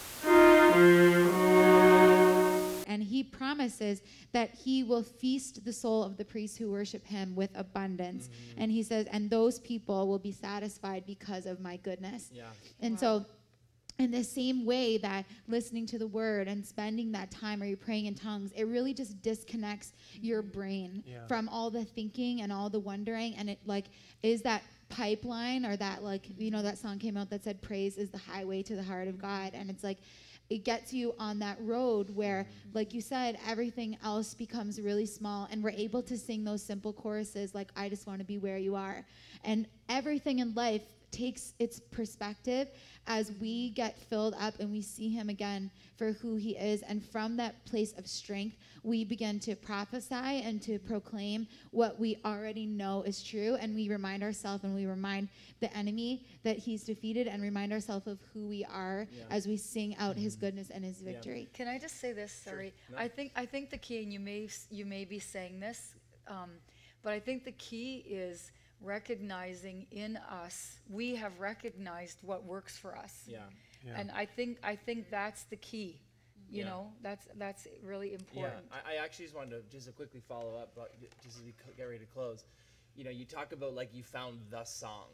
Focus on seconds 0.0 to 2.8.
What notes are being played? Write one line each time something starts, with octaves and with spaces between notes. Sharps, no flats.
D#4 F4
F3
F#3 D#4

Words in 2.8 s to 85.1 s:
And he promises that he will feast the soul of the priests who worship him with abundance. Mm-hmm. And he says, and those people will be satisfied because of my goodness. Yeah. And so, in the same way that listening to the word and spending that time or you're praying in tongues, it really just disconnects your brain Yeah. from all the thinking and all the wondering. And it like is that pipeline or that like you know that song came out that said praise is the highway to the heart of God. And it's like it gets you on that road where, like you said, everything else becomes really small, and we're able to sing those simple choruses like, I just want to be where you are. And everything in life takes its perspective as we get filled up and we see him again for who he is. And from that place of strength we begin to prophesy and to proclaim what we already know is true. And we remind ourselves and we remind the enemy that he's defeated and remind ourselves of who we are Yeah. as we sing out his goodness and his victory. Can I just say this? Sorry, No. I think I think the key, and you may you may be saying this, um, but I think the key is recognizing in us we have recognized what works for us. Yeah. Yeah. And I think I think that's the key. You Yeah. know, that's that's really Yeah, important. I, I actually just wanted to just to quickly follow up, but just as we get ready to close. You know, you talk about like you found the song.